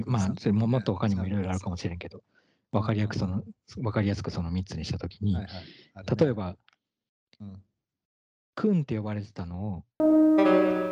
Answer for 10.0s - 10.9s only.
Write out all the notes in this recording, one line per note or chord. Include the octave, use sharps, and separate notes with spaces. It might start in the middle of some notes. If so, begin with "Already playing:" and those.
Already playing: D#4
G3
F#3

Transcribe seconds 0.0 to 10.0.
まあそれももっと他にもいろいろあるかもしれんけど、わかりやすくその、わかりやすくその3つにしたときに例えば、うんくんって呼ばれてたのを、